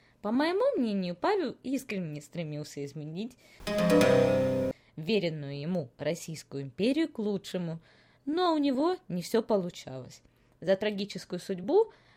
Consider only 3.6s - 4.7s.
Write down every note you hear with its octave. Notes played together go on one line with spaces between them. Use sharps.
G#3
F2
G2
C3